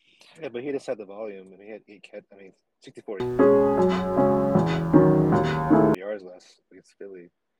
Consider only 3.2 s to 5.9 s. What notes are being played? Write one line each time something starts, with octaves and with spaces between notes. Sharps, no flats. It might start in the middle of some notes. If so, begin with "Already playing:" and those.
Already playing: B2
G#3 C#4 G#4
F#2
C#3 G#3 C#4
E2
D#3 F#3 C#4
D#2
D#3 A3 E4 G#4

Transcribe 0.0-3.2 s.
Yeah, but he just had the volume, and he had he had I mean, sixty-four